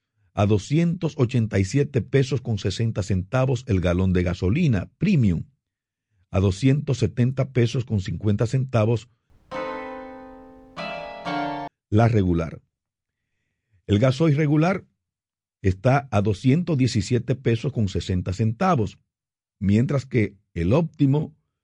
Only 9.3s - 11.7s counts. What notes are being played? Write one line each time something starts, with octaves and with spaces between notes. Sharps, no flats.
C4 D#4 A4 B4
G#3 A#3 D5 E5 G#5
D3 A#3 C#5 D5 G5 A5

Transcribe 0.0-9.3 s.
a 287 pesos con 60 centavos el galón de gasolina premium, a 270 pesos con 50 centavos